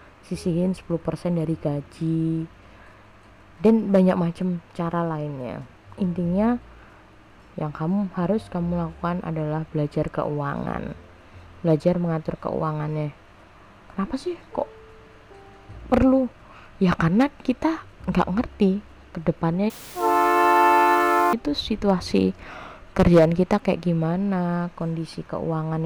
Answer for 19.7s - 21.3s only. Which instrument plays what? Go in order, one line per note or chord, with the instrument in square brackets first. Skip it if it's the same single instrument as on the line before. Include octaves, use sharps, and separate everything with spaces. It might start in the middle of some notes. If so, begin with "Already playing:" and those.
[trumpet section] D4 F4 A4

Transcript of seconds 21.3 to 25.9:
itu situasi kerjaan kita kayak gimana kondisi keuangan